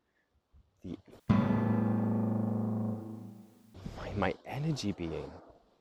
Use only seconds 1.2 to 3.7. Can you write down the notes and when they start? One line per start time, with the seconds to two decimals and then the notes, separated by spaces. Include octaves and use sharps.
1.29 A2 G3 A3 B3